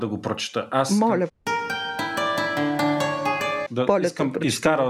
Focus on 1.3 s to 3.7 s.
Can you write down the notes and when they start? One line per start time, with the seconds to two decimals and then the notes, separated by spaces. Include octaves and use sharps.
1.47 A#4
1.70 G5
1.99 E4
2.17 D5
2.38 E4
2.57 D3
2.79 D4
3.00 C#5
3.25 G#4
3.41 D5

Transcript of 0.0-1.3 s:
да го прочета. Аз моля,